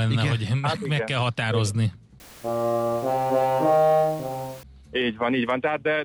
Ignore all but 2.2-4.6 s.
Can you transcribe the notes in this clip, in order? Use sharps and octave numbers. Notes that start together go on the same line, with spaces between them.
A#2
C3
C3
D#3
C3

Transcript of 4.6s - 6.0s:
Így van, így van. Tehát, de,